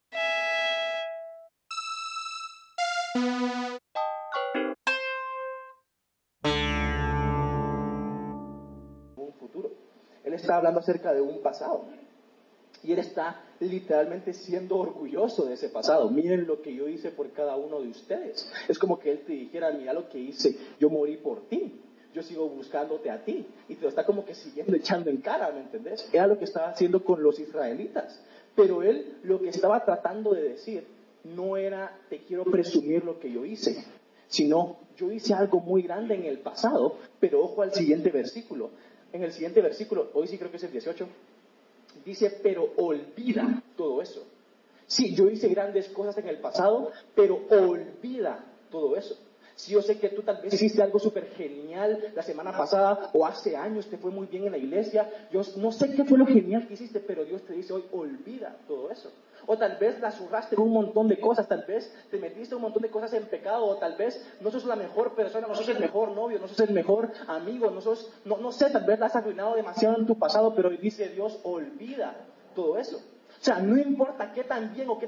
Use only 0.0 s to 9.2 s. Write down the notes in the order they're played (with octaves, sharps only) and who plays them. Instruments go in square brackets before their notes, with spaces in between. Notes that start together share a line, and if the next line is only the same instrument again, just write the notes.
[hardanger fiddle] E5 G#5
[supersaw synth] E6
F5
B3
[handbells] D#5 G5 A5 D#6
B4 C#5 G5 C#6 F6 F#6
C4 D#4 G4 A4 A#4 C5
[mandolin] C5
[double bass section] C#2 [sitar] D3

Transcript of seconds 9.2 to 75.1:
un futuro. Él está hablando acerca de un pasado. Y él está literalmente siendo orgulloso de ese pasado. Miren lo que yo hice por cada uno de ustedes. Es como que él te dijera, mira lo que hice, yo morí por ti. Yo sigo buscándote a ti. Y te lo está como que siguiendo echando en cara, ¿me entendés? Era lo que estaba haciendo con los israelitas. Pero él lo que estaba tratando de decir no era, te quiero presumir lo que yo hice, sino yo hice algo muy grande en el pasado, pero ojo al siguiente versículo. En el siguiente versículo, hoy sí creo que es el 18, dice, pero olvida todo eso. Sí, yo hice grandes cosas en el pasado, pero olvida todo eso. Si yo sé que tú tal vez hiciste algo súper genial la semana pasada o hace años te fue muy bien en la iglesia, yo no sé qué fue lo genial que hiciste, pero Dios te dice hoy, olvida todo eso. O tal vez la zurraste en un montón de cosas, tal vez te metiste un montón de cosas en pecado, o tal vez no sos la mejor persona, no sos el mejor novio, no sos el mejor amigo, no sos, no, no sé, tal vez la has arruinado demasiado en tu pasado, pero hoy dice Dios, olvida todo eso. O sea, no importa qué tan bien o qué